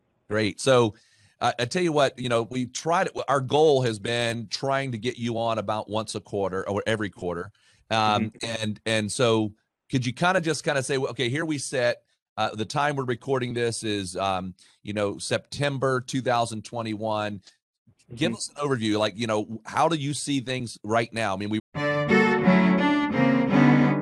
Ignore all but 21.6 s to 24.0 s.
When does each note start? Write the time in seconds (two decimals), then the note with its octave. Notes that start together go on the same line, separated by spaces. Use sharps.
21.75 D3 D5
22.08 G3 A#3 F#4 A4
22.43 D3 F#3 A3 C#4 E4
22.80 D4
23.12 C#3 E3 A#3 C4
23.51 D3 G3 B3 C#4 D#4